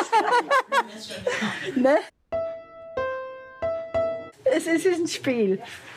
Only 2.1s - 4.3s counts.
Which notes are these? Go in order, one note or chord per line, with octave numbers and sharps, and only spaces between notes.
E5
C5
E5
E5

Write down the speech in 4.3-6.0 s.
Es ist ein Spiel.